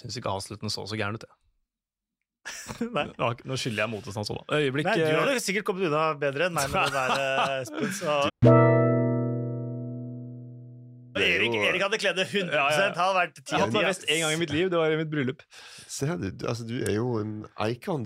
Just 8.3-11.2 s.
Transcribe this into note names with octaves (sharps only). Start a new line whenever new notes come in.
B2 B3 E4 A#4 D5 E5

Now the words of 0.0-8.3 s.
syns ikke Hasluten så så gæren ut. jeg. Nei. Nå skylder jeg motestans òg, da. Øyeblikk Nei, du eh, hadde sikkert kommet unna bedre enn meg med det der, eh, er